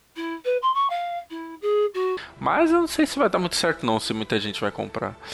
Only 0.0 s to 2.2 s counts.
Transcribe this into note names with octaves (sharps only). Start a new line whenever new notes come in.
E4
B4
C6
C#6
F5
E4
G#4
F#4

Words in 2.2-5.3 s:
mas eu não sei se vai dar muito certo não, se muita gente vai comprar.